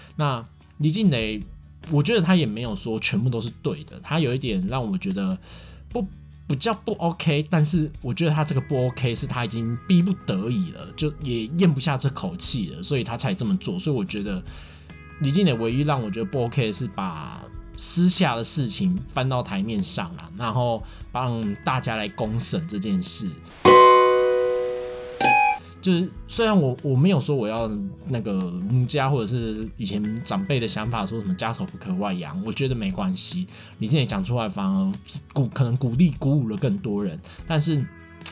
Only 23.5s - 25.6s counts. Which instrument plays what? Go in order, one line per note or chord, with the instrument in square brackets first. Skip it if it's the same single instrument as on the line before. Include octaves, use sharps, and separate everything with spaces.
[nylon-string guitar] F#4 [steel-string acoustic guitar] B4 D#5 [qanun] C6
[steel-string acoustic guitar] G5 G#5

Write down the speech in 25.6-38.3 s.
就是虽然我我没有说我要那个母家或者是以前长辈的想法，说什么家丑不可外扬，我觉得没关系。李静蕾讲出来反而鼓可能鼓励鼓舞了更多人，但是